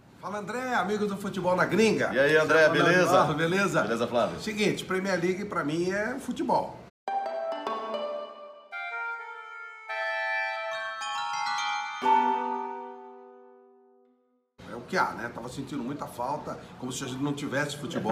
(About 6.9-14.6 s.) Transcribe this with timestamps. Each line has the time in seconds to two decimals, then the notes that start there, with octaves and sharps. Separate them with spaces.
7.08 G5
7.26 E5
7.52 D4
7.67 A3
7.94 D5
8.72 F5 G5
8.91 A#4
9.18 A4
9.89 E5 G5 A5
10.72 C#6 E6 G6
11.01 G#5 C#6 A6 D#7 G7
11.15 A#5 F6
11.33 G#5 A5 C7
11.46 D6 F6 F#6 B6
11.58 G#5 D6 D#6 F6 D7 G7
12.02 B3 G4 B4 A5 A#5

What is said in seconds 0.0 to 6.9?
Fala André, amigos do futebol na gringa. E aí, André, beleza? beleza? Beleza, Flávio? Seguinte, Premier League pra mim é futebol.